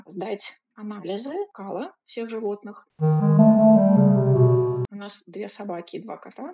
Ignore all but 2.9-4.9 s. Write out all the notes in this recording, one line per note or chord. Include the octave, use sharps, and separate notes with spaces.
D#3
G#3
A3
A3
G3
C#3
C3
B2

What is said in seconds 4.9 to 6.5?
У нас две собаки и два кота.